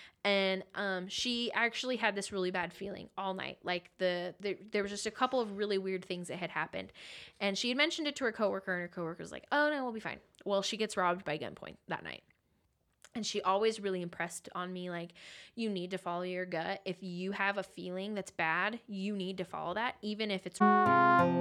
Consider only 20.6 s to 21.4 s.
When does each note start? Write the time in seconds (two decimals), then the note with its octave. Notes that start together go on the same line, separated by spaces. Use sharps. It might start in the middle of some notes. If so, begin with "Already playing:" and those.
Already playing: G#3 F#4
20.86 C3 F4
21.19 F3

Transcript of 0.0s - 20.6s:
And um, she actually had this really bad feeling all night. Like the, the there was just a couple of really weird things that had happened, and she had mentioned it to her coworker, and her coworker was like, "Oh no, we'll be fine." Well, she gets robbed by gunpoint that night. And she always really impressed on me like, you need to follow your gut. If you have a feeling that's bad, you need to follow that, even if it's